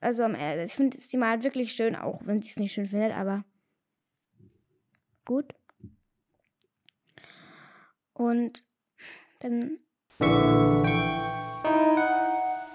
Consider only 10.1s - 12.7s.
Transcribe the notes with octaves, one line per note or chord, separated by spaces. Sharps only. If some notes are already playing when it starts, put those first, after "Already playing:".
A#1 D3 E3 E5 C#6
G5 C#6
D#4 E4
F#5